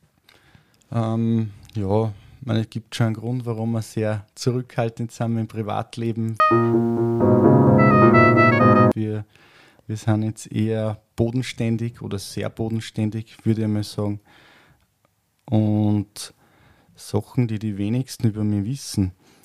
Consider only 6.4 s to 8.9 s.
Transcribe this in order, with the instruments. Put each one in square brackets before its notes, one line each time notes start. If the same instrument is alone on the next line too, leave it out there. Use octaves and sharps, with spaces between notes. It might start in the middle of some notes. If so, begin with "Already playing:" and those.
Already playing: [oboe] D#5
[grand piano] A#2
A#2
A#2
G#2 B2
A#2 C#3
G#2 B2
[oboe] E5
[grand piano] G#2 B2 [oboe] D#5
[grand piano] A#2
[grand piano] G#2 [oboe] E5
[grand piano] A#2 [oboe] E5
[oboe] C#5
[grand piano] G#2 B2 [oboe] D#5
[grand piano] B2 [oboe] D#5